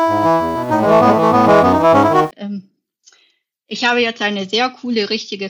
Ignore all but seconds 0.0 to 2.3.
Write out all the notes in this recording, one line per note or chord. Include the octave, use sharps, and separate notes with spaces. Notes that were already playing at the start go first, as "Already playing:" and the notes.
Already playing: E4
G#2
E3
E2
B2
A2 D#4
E3 G#3
A3
A2 B3
G#3
A3
E3
A3
A2 B3
E3 G#3
F#2 B3
D#4
E3
E4
G#2 C#4
E4
D#3 F#4